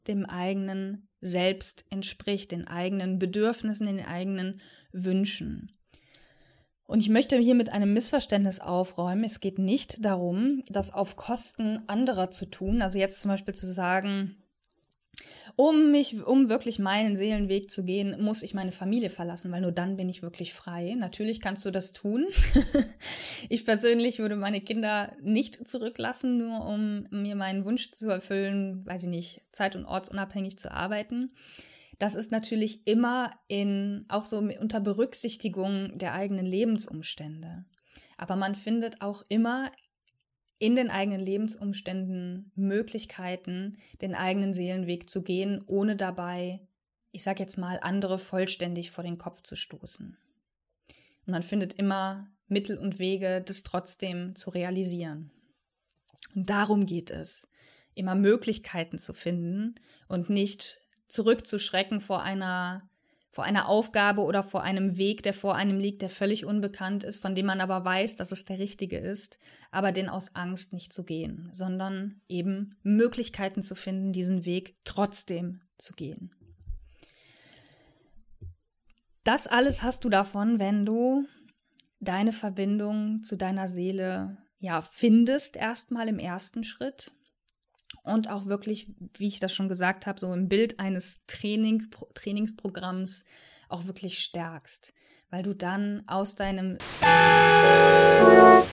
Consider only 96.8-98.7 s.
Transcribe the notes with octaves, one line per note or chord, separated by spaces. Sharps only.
E3 G#4 A5
F#2
A3 F4 F#4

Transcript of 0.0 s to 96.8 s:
dem eigenen Selbst entspricht, den eigenen Bedürfnissen, den eigenen Wünschen. Und ich möchte hier mit einem Missverständnis aufräumen. Es geht nicht darum, das auf Kosten anderer zu tun. Also jetzt zum Beispiel zu sagen, um mich, um wirklich meinen Seelenweg zu gehen, muss ich meine Familie verlassen, weil nur dann bin ich wirklich frei. Natürlich kannst du das tun. ich persönlich würde meine Kinder nicht zurücklassen, nur um mir meinen Wunsch zu erfüllen, weiß ich nicht, zeit- und ortsunabhängig zu arbeiten. Das ist natürlich immer in, auch so unter Berücksichtigung der eigenen Lebensumstände. Aber man findet auch immer in den eigenen Lebensumständen Möglichkeiten, den eigenen Seelenweg zu gehen, ohne dabei, ich sag jetzt mal, andere vollständig vor den Kopf zu stoßen. Und man findet immer Mittel und Wege, das trotzdem zu realisieren. Und darum geht es, immer Möglichkeiten zu finden und nicht zurückzuschrecken vor einer vor einer Aufgabe oder vor einem Weg, der vor einem liegt, der völlig unbekannt ist, von dem man aber weiß, dass es der richtige ist, aber den aus Angst nicht zu gehen, sondern eben Möglichkeiten zu finden, diesen Weg trotzdem zu gehen. Das alles hast du davon, wenn du deine Verbindung zu deiner Seele ja findest erstmal im ersten Schritt und auch wirklich, wie ich das schon gesagt habe, so im Bild eines Training, Trainingsprogramms auch wirklich stärkst, weil du dann aus deinem